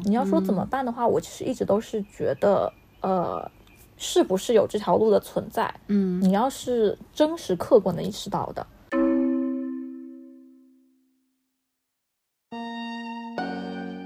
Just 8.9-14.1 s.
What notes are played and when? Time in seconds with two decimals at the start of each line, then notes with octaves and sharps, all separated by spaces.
8.92 C4 E4 C#5 A6
12.52 A#3 A#5
13.38 F#2 F#5 G5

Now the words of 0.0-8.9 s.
你要说怎么办的话，我其实一直都是觉得，呃，是不是有这条路的存在？嗯你要是真实客观的意识到的，